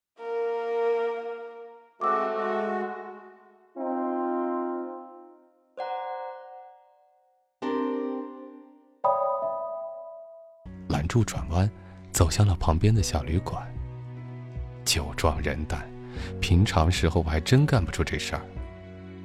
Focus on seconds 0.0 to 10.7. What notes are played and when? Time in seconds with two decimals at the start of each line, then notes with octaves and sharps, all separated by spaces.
0.19 A#3 A#4
2.01 G#3 A3 C4 F#4 D6 E6
2.37 G#3 F#4
3.77 C4 D#4 F4
5.77 C5 D5 F#5 A#5
7.62 C4 D4 G4 A#4
9.04 C#5 D5 E5 G5 B5 D#6
9.42 E5